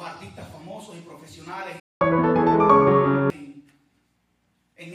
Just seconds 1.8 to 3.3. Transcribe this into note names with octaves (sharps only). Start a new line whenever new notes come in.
E3 C#5 C#6
B4 B5
B3
A4 A5
E3 G#4 G#5
A4 A5
G#3
D6
C#3 C#5 C#6
F#3
C#3